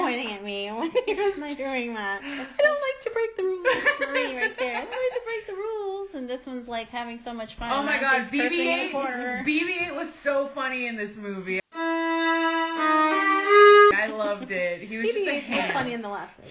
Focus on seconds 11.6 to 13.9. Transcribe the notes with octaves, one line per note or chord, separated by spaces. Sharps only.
E4
D#4
G4
G#4